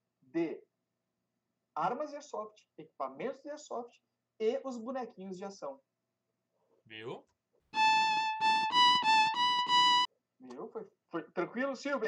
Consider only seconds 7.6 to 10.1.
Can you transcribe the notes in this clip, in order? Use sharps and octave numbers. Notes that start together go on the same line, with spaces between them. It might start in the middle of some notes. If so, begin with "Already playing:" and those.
A5
A5
B5
A5
B5
B5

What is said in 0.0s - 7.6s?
de armas de airsoft, equipamentos de airsoft e os bonequinhos de ação. Viu?